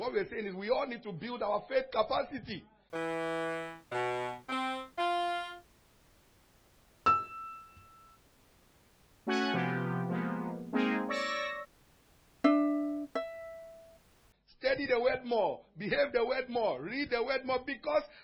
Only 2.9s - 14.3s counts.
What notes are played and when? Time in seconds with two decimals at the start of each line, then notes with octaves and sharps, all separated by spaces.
2.94 E3
3.92 B2
4.49 C4
4.98 F4
7.06 E6
9.27 A3 C#4 F#4 F#5 G#5
9.53 C3 F3 B3 G4
10.08 F3 G#3 A#3 B3
10.73 G#3 A#3 C4 D#4 G#4
11.08 C#5 D5 C#6 E6 A#6
12.44 D4 E5
13.15 E5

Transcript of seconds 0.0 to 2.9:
What we're saying is we all need to build our faith capacity.